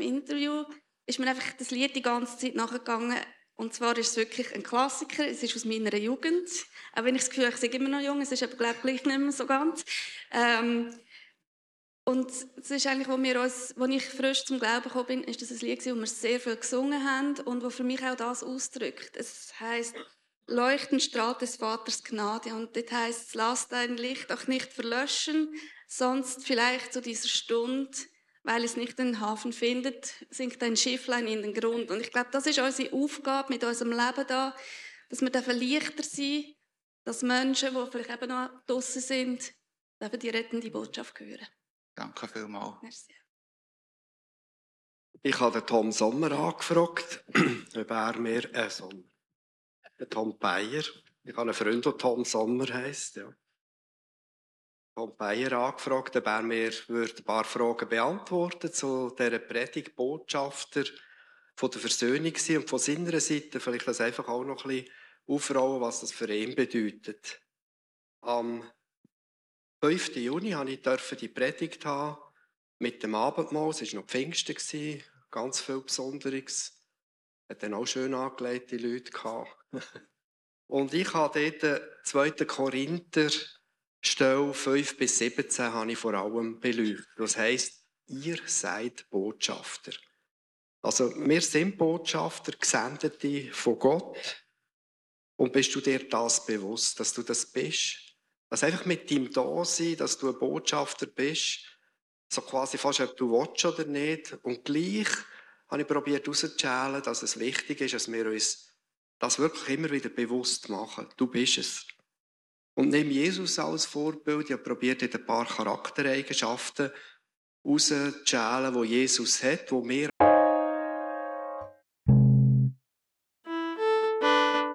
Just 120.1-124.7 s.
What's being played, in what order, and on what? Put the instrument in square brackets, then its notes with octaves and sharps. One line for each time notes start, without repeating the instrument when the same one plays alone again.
[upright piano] D#4 C5 C#5 D#5 F5 G#5
[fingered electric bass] C3 G#3
[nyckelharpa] E4
A4
D4 B4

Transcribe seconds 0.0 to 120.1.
Interview, ist mir einfach das Lied die ganze Zeit nachgegangen. Und zwar ist es wirklich ein Klassiker. Es ist aus meiner Jugend. Auch wenn ich das Gefühl habe, ich sei immer noch jung, es ist aber, glaube ich, gleich nicht mehr so ganz. Ähm, und es ist eigentlich, wo wir uns, wo ich frisch zum Glauben gekommen bin, ist das ein Lied, wo wir sehr viel gesungen haben und wo für mich auch das ausdrückt. Es heißt Leuchten strahlt des Vaters Gnade. Und das heißt, lass dein Licht auch nicht verlöschen, sonst vielleicht zu dieser Stunde, weil es nicht den Hafen findet, sinkt ein Schifflein in den Grund. Und ich glaube, das ist unsere Aufgabe mit unserem Leben da, dass wir Lichter sein dass Menschen, die vielleicht eben noch draussen sind, die rettende Botschaft hören. Danke vielmals. Merci. Ich habe Tom Sommer angefragt, ob er mir, äh, Sommer, der Tom Bayer. Ich habe einen Freund, der Tom Sommer heisst, ja. Tom Bayer angefragt, ob er mir ein paar Fragen beantworten zu dieser Predigt, Botschafter von der Versöhnung sein und von seiner Seite vielleicht das einfach auch noch ein bisschen aufrollen, was das für ihn bedeutet. Am 5. Juni habe ich die Predigt haben mit dem Abendmahl. Es war noch Pfingsten, ganz viel Besonderes. Hat dann auch schön angelegte Leute gehabt. Und ich habe dort 2. Korinther Stelle 5 bis 17 habe ich vor allem beleuchtet. Das heisst, ihr seid Botschafter. Also, wir sind Botschafter, Gesendete von Gott. Und bist du dir das bewusst, dass du das bist? Dass einfach mit deinem Dasein, dass du ein Botschafter bist, so quasi fast, ob du willst oder nicht. Und gleich habe ich probiert herauszuschälen, dass es wichtig ist, dass wir uns das wirklich immer wieder bewusst machen. Du bist es. Und nimm Jesus als Vorbild. Ich habe probiert, ein paar Charaktereigenschaften rauszuschälen, die Jesus hat, die wir